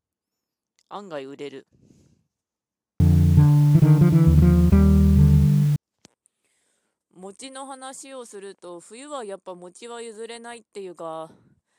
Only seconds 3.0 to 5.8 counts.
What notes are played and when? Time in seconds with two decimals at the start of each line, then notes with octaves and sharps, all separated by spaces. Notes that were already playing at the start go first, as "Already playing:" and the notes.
Already playing: F2 D3
3.37 D3
3.75 E3
3.82 D3 D#3
4.01 F3
4.12 E3
4.27 D#2
4.38 E3
4.42 F3
4.72 D#2 G3
5.17 D3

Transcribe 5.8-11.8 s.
餅の話をすると、冬はやっぱ餅は譲れないっていうか、